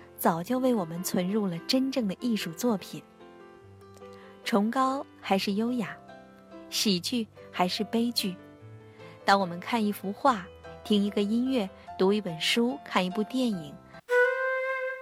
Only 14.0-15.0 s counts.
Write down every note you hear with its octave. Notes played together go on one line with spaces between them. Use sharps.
B4
C5